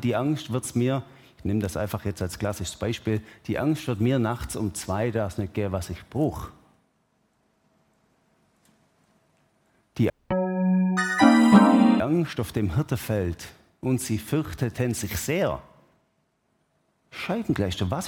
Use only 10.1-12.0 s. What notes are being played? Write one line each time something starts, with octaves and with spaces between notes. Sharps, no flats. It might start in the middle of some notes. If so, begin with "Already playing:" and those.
F#3
D#6 F#6 A6 A#6
A#3 C#4 D#4 G5 B5 B6
G3 G#3 A#3 C4 C#4 D#4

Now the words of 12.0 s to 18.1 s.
Angst auf dem Hirtenfeld und sie fürchteten sich sehr. Scheibengleister, was